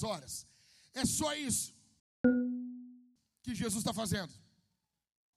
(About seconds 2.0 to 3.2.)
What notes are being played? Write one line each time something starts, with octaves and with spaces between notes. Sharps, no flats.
B3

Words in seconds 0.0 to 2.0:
horas. É só isso